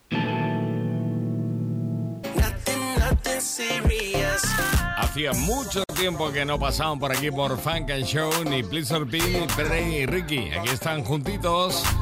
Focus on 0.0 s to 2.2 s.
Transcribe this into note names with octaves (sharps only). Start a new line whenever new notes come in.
A#2 D#3 E3 F#3 A3 A5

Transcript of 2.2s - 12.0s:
Nothing, nothing serious. Hacía mucho tiempo que no pasaban por aquí por Funk and Show, ni Pleasure P, ni Prey y Ricky. Aquí están juntitos,